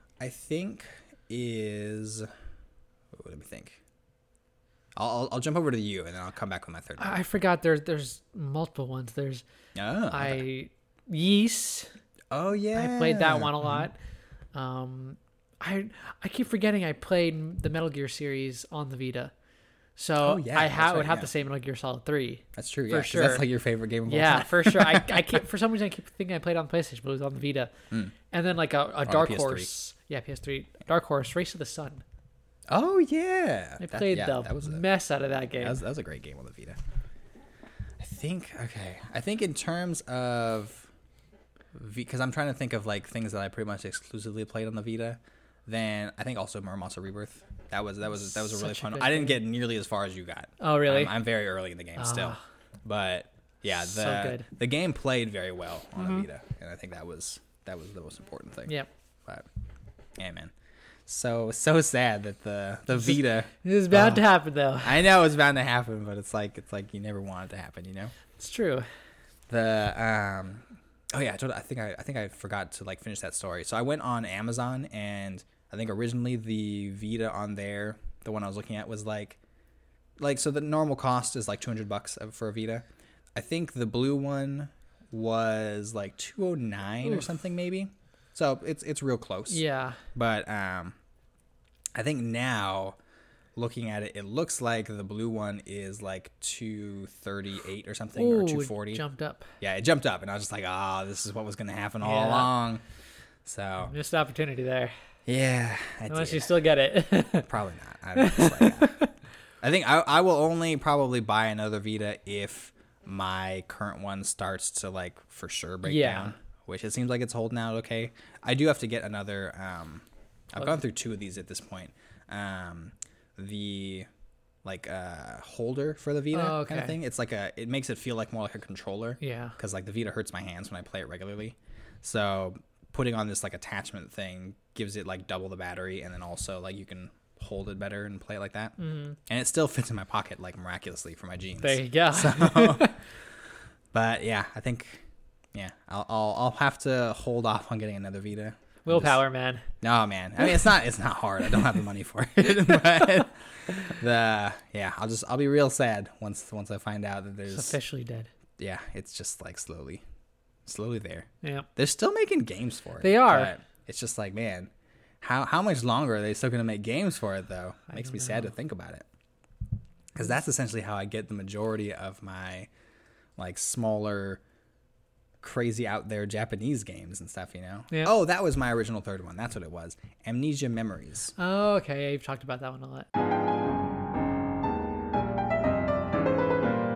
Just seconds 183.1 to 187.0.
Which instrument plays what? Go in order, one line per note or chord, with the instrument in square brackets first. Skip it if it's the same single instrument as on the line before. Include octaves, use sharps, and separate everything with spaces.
[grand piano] G#2 F3 G#3 B3 D4 [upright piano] G#5
[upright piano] G5
G#5
[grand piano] G1 F#2 C#3
G#1 F#2 C#3
[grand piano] D#2 D#3 G#3 B3 [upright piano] A5
[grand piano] A#1 A#2 G3 [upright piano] G#5
[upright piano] G5
E5
[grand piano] G1 F2 C3 [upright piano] D#5
[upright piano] D5
[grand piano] G#2 E3 G#3 C#4 [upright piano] D5
[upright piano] C5
B4
B4
[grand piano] A#2 G3 A#3 [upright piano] B4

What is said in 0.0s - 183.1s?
I think is. Let me think. I'll, I'll, jump over to you and then I'll come back with my third one. I forgot there's there's multiple ones. There's Oh, okay. I Ys. oh yeah. I played that one a lot. Um, I I keep forgetting I played the Metal Gear series on the Vita. So Oh, yeah, I ha- would have yeah. to say Metal Gear Solid Three. That's true. for sure. That's like your favorite game of all Yeah, for sure. I, I keep for some reason I keep thinking I played on PlayStation, but it was on the Vita. Mm. And then like a, a Dark PS3. Horse, yeah, PS3, Dark Horse, Race of the Sun. Oh yeah. I That- played yeah, the that was a, mess out of that game. That was, that was a great game on the Vita. I think okay. I think in terms of because I'm trying to think of like things that I pretty much exclusively played on the Vita. Then I think also Muramasa Rebirth. That was that was that was a really fun. good I didn't get nearly as far as you got. oh really? I'm, I'm very early in the game still, Ah. but yeah, the So the game played very well on Mhm. the Vita, and I think that was that was the most important thing. yep. But yeah, man. So so sad that the the Vita. This is bound Oh. to happen though. I know it's bound to happen, but it's like it's like you never want it to happen, you know. It's true. The um, oh yeah, I, told, I think I I think I forgot to like finish that story. So I went on Amazon, and I think originally the Vita on there, the one I was looking at, was like like so the normal cost is like two hundred bucks for a Vita. I think the blue one was like two oh nine or something maybe. So it's it's real close. Yeah. But um, I think now, looking at it, it looks like the blue one is like two thirty eight or something, or Ooh, two it jumped up. Yeah, it jumped up, and I was just like, "Ah, this is what was going to happen all Yeah. along." So Missed opportunity there. yeah, I Unless did. you still get it. probably not. I, don't know, it's like, uh, I think I I will only probably buy another Vita if my current one starts to like for sure break Yeah. down. Which it seems like it's holding out okay. I do have to get another. Um, I've gone through two of these at this point. Um, the like uh holder for the Vita Oh, kind of thing. It's like a. It makes it feel like more like a controller yeah. because like the Vita hurts my hands when I play it regularly. So putting on this like attachment thing gives it like double the battery, and then also like you can hold it better and play it like that. hmm And it still fits in my pocket like miraculously for my jeans. There you go. But yeah, I think yeah, I'll I'll, I'll have to hold off on getting another Vita. Willpower, man. no man, I mean it's not it's not hard. I don't have the money for it. but the yeah, I'll just I'll be real sad once once I find out that It's there's officially dead. yeah, it's just like slowly, slowly there. Yeah. They're still making games for it. They are. It's just like, man, how how much longer are they still going to make games for it though? I Makes me sad to think about it. Because that's essentially how I get the majority of my like smaller, crazy out there Japanese games and stuff. You know. Yeah. Oh, that was my original third one. That's what it was. Amnesia Memories. Oh, okay. Yeah, you've talked about that one a lot.